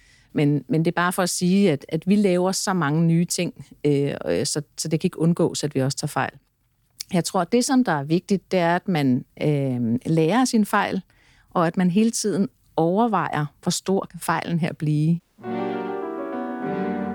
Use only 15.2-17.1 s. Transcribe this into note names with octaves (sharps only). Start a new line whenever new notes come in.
A#2 F#3 A#3 D4 F#4
G4
A#4
G4
E4
C#4
B3
C#4
F#2 D3 G3 B3
A#3